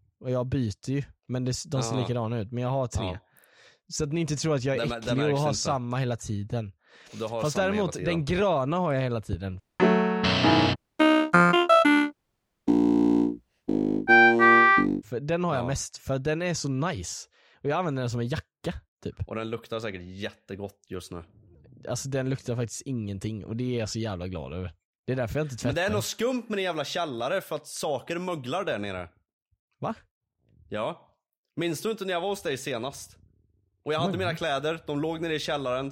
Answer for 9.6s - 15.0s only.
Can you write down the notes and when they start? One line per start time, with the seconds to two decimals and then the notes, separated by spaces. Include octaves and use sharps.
9.80 F#3 A3
10.24 B1 F#2
10.44 G#2 D#3 E4
10.99 D#4
11.34 F3
11.53 F4
11.69 E5
11.85 D4
12.67 A#1
13.68 G#1
14.09 A#2 G5
14.40 G4
14.77 G1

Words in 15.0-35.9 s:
För den har jag Ja. mest, för den är så nice. Och jag använder den som en jacka, typ. Och den luktar säkert jättegott just nu. Alltså den luktar faktiskt ingenting och det är jag så jävla glad över. Det är därför jag inte Men tvättar. det är något skumt med din jävla källare för att saker möglar där nere. Va? Ja. Minns du inte när jag var hos dig senast? Och jag hade mina kläder, de låg nere i källaren.